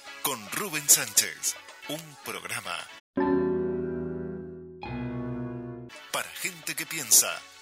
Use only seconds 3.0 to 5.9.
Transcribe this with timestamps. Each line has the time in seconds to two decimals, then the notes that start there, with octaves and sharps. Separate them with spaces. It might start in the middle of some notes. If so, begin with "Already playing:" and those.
3.17 E2 G2 G3 C#4 F#4 A5
4.83 C2 B2 F4 G#5